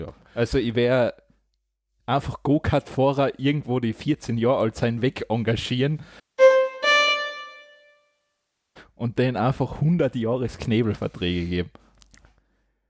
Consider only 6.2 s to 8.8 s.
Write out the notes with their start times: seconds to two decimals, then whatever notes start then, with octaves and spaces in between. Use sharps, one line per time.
6.39 C5
6.84 D5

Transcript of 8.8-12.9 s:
und denen einfach 100 Jahres Knebelverträge geben.